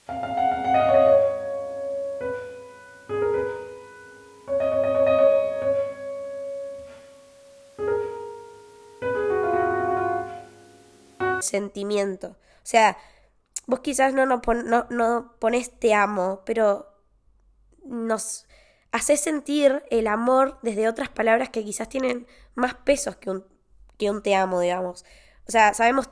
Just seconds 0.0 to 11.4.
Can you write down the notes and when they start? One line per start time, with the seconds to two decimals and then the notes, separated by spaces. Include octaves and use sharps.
0.09 F5
0.23 F5
0.37 F#5
0.52 F5
0.65 F#5
0.74 D#5
0.80 F5
0.89 C#5
0.94 D#5
1.07 C#5
2.21 B4
3.09 G#4
3.22 A#4
3.34 B4
4.48 C#5
4.60 D#5
4.72 C#5
4.84 D#5
4.95 C#5
5.07 D#5
5.19 C#5
5.62 C#5
7.79 G#4
7.88 A#4
9.02 B4
9.15 G#4
9.30 F#4
9.43 F4
9.53 F#4
9.62 F4
9.71 F#4
9.80 F4
9.88 F#4
9.97 F4
11.20 F#4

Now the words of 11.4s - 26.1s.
sentimiento. O sea, vos quizás no, no, pones te amo, pero nos haces sentir el amor desde otras palabras que quizás tienen más pesos que un, que un te amo, digamos. O sea, sabemos